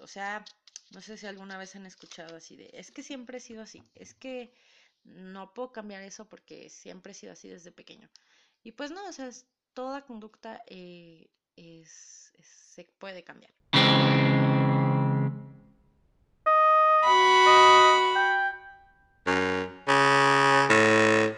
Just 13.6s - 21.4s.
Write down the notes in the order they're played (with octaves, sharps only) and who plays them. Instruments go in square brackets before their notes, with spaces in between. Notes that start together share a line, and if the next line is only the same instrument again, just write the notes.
[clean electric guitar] C#3 E3 G#3 C4
[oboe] D#5
[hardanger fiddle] F#4 B5
[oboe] D#5
G5
[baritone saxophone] F#2
C#3
A2